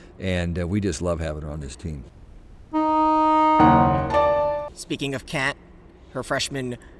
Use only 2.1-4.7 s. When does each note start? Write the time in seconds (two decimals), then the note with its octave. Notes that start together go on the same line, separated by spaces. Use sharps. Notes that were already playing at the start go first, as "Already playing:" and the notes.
2.74 D#4
3.59 F#1 D#2 F#5
4.10 D5 A5